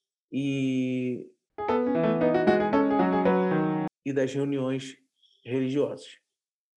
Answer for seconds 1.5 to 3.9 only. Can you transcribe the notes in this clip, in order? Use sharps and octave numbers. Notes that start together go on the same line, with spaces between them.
G#4
B3 A4
C#4
E3
A3
B3 D#4
F#4
G#3 F#4
G#4
C#4 A4
G#4
F#3 F#4
G#4
F#3 B4
D#3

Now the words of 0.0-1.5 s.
e,